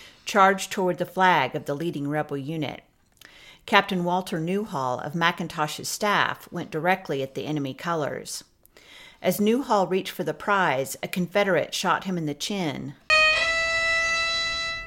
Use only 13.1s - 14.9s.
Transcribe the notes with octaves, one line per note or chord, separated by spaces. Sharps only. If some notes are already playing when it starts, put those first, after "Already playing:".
Already playing: D#5
E5